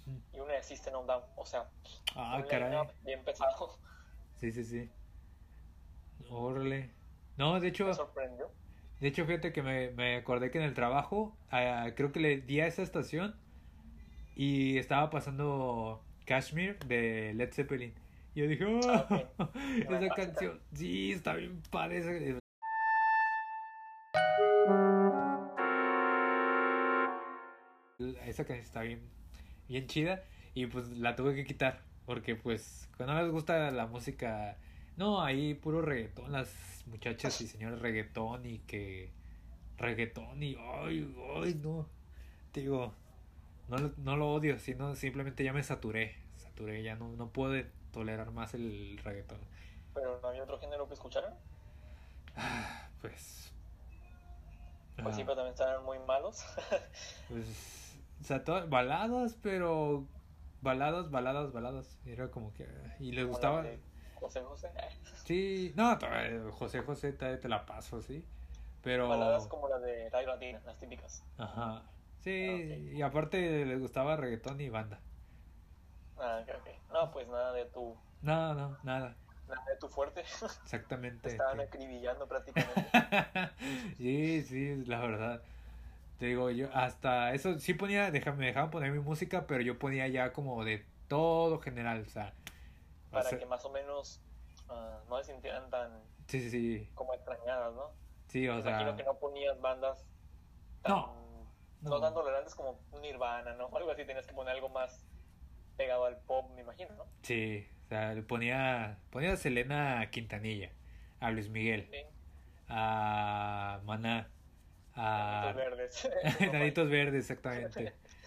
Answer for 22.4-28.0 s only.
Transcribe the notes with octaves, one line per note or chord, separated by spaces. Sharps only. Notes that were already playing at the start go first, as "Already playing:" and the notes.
A5
D#5 F#5 F#6
G#4
G3
C#4
C4 F4 F#4 A4 A#4 C#5